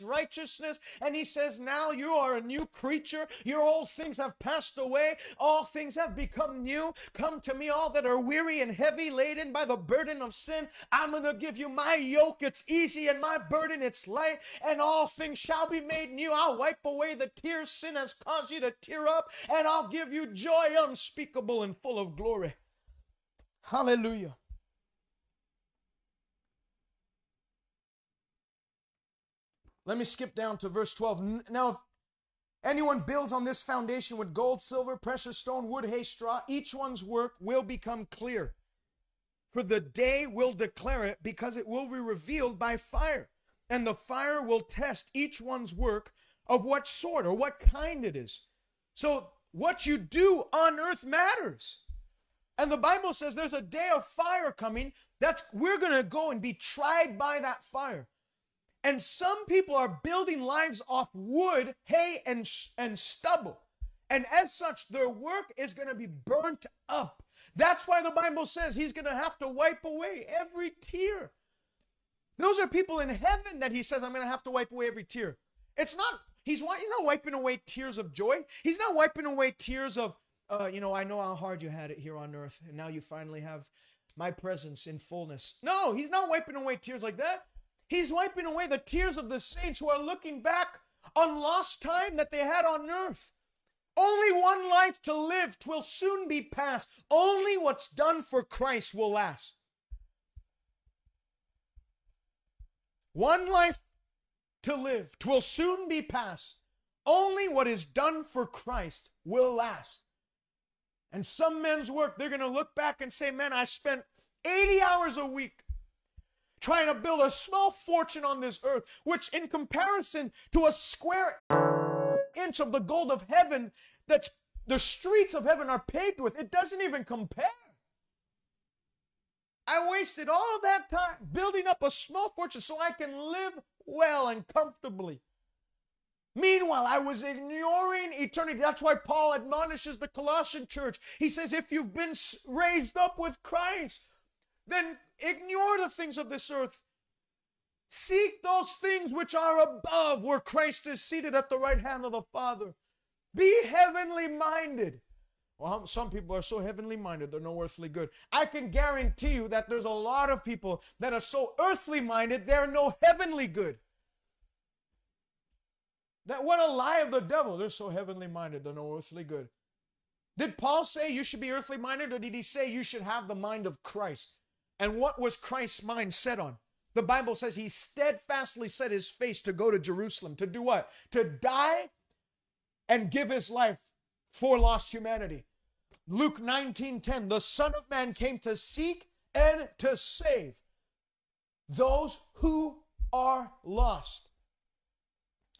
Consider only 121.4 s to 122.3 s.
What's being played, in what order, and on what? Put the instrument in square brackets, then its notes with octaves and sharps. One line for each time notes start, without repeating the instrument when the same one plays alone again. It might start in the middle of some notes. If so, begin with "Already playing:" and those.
[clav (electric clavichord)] D3 E3 [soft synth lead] C#5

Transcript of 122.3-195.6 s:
inch of the gold of heaven that the streets of heaven are paved with, it doesn't even compare. I wasted all that time building up a small fortune so I can live well and comfortably. Meanwhile, I was ignoring eternity. That's why Paul admonishes the Colossian church. He says, if you've been raised up with Christ, then ignore the things of this earth. Seek those things which are above, where Christ is seated at the right hand of the Father. Be heavenly minded. Well, some people are so heavenly minded, they're no earthly good. I can guarantee you that there's a lot of people that are so earthly minded, they're no heavenly good. That what a lie of the devil. They're so heavenly minded, they're no earthly good. Did Paul say you should be earthly minded, or did he say you should have the mind of Christ? And what was Christ's mind set on? The Bible says he steadfastly set his face to go to Jerusalem. To do what? To die and give his life for lost humanity. Luke 19:10 The Son of Man came to seek and to save those who are lost.